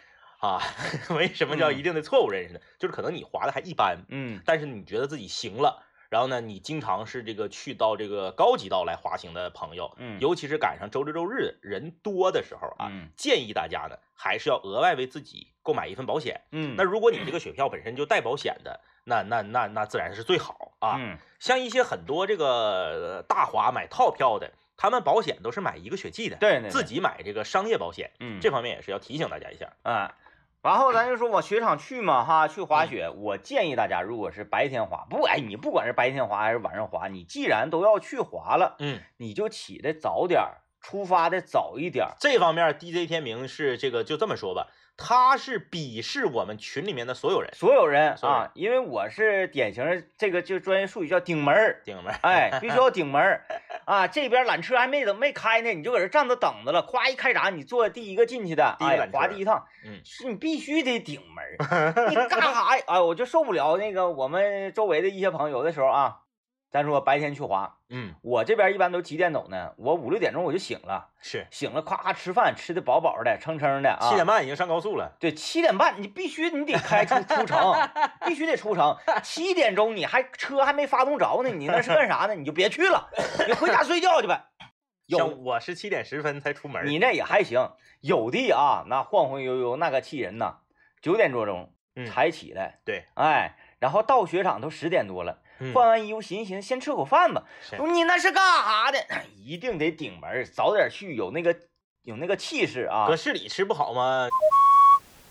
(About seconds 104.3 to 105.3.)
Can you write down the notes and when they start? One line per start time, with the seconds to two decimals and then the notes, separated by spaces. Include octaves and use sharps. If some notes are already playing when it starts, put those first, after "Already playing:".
104.31 C6
104.41 D#5
104.51 C#6